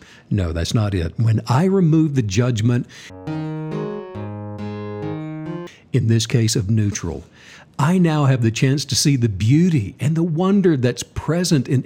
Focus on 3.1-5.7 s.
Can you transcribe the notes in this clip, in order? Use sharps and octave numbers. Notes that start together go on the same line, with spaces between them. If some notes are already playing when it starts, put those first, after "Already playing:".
Already playing: F#2
D#3
F#3 G#3
G#2
G#2 G#3
D#3
F3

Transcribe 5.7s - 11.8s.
in this case of neutral, I now have the chance to see the beauty and the wonder that's present in